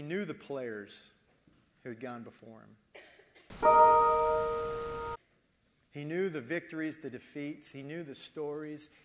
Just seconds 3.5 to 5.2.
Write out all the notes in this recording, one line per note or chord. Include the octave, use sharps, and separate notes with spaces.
A#4 D#5